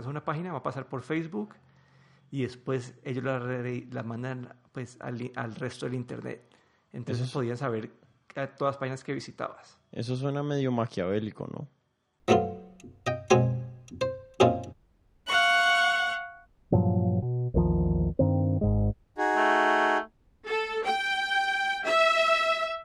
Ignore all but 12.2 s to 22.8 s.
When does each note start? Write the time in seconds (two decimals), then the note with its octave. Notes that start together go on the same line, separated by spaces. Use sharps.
12.28 F3 F#3 A3 B3 F4
13.07 D#5 G5
13.30 F#2 B2 G#3 C4 G#5 C6
14.01 C5
14.40 F#2 A#2 C4 C#4 D#4 F4
15.28 F5 F#5 C#6 F#6
16.72 G2 A#2 F3 F#3
17.22 B2
17.54 A#1 E2 D#3 F3
18.19 G2 D#3 C4
18.61 G#1 G#2 G#3
19.18 D#4 F#4 G#4
19.36 A3
20.48 A4
20.86 G5
21.86 E5